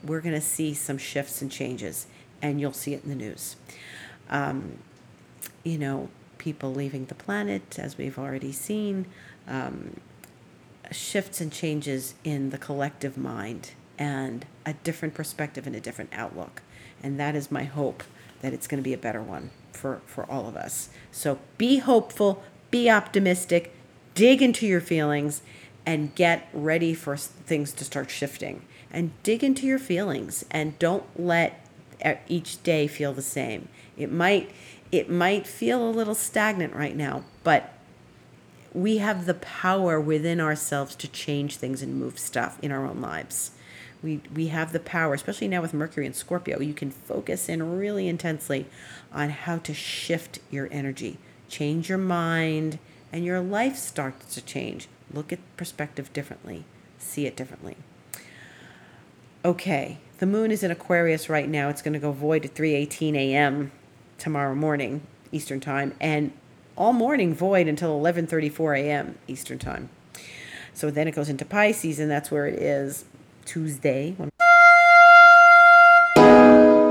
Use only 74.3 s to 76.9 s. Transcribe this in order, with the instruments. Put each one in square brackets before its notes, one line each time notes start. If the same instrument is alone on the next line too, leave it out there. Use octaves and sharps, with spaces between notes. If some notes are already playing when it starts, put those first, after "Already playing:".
[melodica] F5
[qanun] B3 D#4 G#4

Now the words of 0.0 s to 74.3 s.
we're going to see some shifts and changes, and you'll see it in the news. Um, you know, people leaving the planet, as we've already seen, um, shifts and changes in the collective mind, and a different perspective and a different outlook. And that is my hope that it's going to be a better one for, for all of us. So be hopeful, be optimistic, dig into your feelings, and get ready for things to start shifting. And dig into your feelings and don't let each day feel the same. It might it might feel a little stagnant right now, but we have the power within ourselves to change things and move stuff in our own lives. We, we have the power, especially now with Mercury and Scorpio. You can focus in really intensely on how to shift your energy, change your mind, and your life starts to change. Look at perspective differently, see it differently. Okay, the moon is in Aquarius right now. It's going to go void at 3:18 a.m. tomorrow morning Eastern Time and all morning void until 11:34 a.m. Eastern Time. So then it goes into Pisces and that's where it is Tuesday when